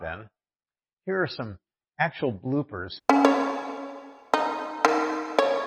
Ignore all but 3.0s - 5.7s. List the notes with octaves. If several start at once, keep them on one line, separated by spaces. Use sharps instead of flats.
C#4
C#5
D#4
D#3
C#5